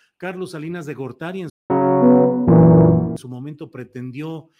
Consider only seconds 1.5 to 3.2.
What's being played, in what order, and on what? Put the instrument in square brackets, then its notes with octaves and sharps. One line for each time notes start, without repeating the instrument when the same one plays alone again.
[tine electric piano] C#3 F#3
[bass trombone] B3
[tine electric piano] A#1 F#2 A#2 [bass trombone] E3